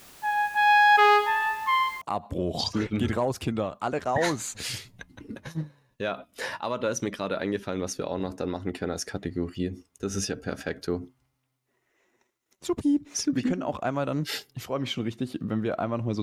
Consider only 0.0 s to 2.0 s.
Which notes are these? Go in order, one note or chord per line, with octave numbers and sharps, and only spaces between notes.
G#5
G#5
G#4
A5
C6